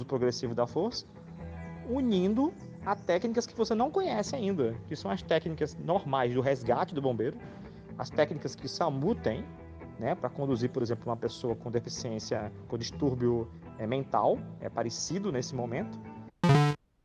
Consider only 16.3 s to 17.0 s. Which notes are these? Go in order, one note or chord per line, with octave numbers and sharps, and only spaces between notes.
F3
C#3
D3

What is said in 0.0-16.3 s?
progressivo da força, unindo a técnicas que você não conhece ainda, que são as técnicas normais do resgate do bombeiro, as técnicas que o SAMU tem, né, para conduzir, por exemplo, uma pessoa com deficiência, com distúrbio é, mental, é parecido nesse momento,